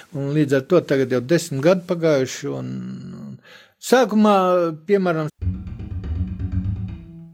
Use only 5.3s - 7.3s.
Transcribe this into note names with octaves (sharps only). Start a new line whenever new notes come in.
F#2
G#2
A2
G#2
F#2
E2
F#2
G#2
F#2
F#2
G#2
F#3
E3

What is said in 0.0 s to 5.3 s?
un līdz ar to tagad jau desmit gadu pagājuši, un, un Sākumā, piemēram,